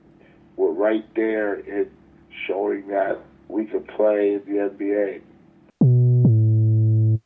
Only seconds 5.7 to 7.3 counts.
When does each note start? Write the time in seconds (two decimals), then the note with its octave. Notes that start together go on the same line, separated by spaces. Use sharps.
5.81 B2
6.25 A2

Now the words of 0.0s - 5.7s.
were right there in showing that we could play in the NBA.